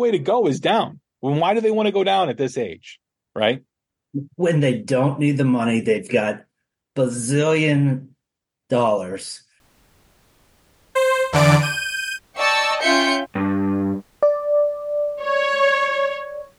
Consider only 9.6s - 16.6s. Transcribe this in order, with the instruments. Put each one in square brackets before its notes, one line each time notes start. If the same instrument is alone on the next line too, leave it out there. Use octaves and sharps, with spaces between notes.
[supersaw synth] C5
E2 D3 D5 D7
G6 D#7
[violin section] D5 D#5 G5 A5 C#6 E6
C#4 F4 E5 G5 G6 C#7
[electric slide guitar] G2
[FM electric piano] D5
[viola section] C#5